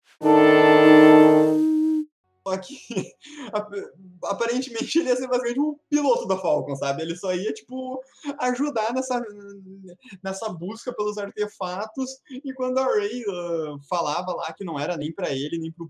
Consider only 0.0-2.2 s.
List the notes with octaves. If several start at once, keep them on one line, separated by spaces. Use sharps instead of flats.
A2 D#3 D4 D#4 A4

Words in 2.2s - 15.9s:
Só que ap- aparentemente ele ia ser basicamente um piloto da Falcon, sabe? Ele só ia, tipo, ajudar nessa, nessa busca pelos artefatos. E quando a Ray ah, falava lá que não era nem pra ele, nem pro